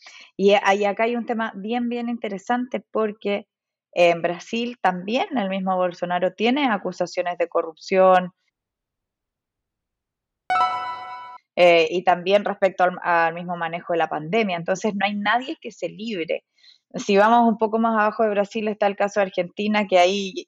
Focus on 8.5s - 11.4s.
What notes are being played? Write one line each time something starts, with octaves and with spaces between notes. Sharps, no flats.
F#5
E6
B5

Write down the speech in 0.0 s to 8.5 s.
Y ahí acá hay un tema bien, bien interesante porque en Brasil también el mismo Bolsonaro tiene acusaciones de corrupción